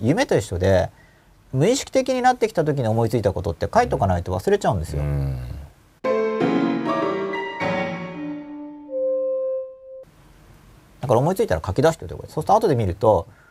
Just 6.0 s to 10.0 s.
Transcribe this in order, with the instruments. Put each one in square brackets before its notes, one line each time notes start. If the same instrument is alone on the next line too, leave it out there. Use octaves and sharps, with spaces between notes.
[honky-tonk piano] A3 C5 C#7
C#3 E3 F#3 A#3 B3
D#4 E4 C#5 D6
G3
A#5 B6
A#1 E2 F#3 C#5 A#6 C#7
[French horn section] D4
C5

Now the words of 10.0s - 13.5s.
だから思いついたら書き出しておいてそうすると後で見ると